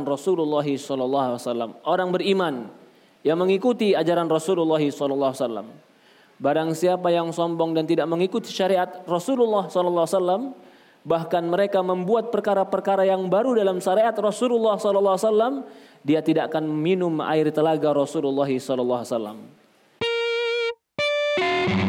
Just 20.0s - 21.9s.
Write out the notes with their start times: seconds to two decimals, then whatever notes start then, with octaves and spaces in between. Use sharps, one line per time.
20.02 A#4
20.99 D5
21.37 F#4 F5
21.68 G2 F#3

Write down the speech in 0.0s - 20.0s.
Rasulullah SAW. Orang beriman yang mengikuti ajaran Rasulullah SAW. Barang siapa yang sombong dan tidak mengikuti syariat Rasulullah SAW, bahkan mereka membuat perkara-perkara yang baru dalam syariat Rasulullah SAW, dia tidak akan minum air telaga Rasulullah SAW.